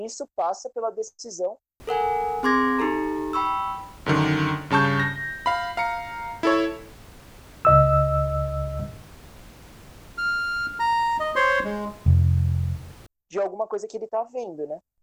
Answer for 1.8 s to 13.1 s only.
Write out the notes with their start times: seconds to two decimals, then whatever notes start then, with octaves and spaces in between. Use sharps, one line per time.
1.87 A4 A#4 F#5 G#5
2.43 C4 G#4 C6 D6 G#6 A#6
2.79 D#4 G4 A4 A#5
3.33 G5 B5 C#6 E6
4.06 F#2 D3 D#3
4.70 G2 C#3 A5 C#6 G6
5.00 A#6
5.46 F5 B5
5.77 F5 A#5 C#7
6.43 E4 A4 C#5
7.65 C#2 D#5 E6
10.18 F6
10.80 A#5
11.20 D#5
11.36 C5 C#5 C6
11.64 G#3
12.06 F1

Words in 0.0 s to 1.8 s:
E isso passa pela decisão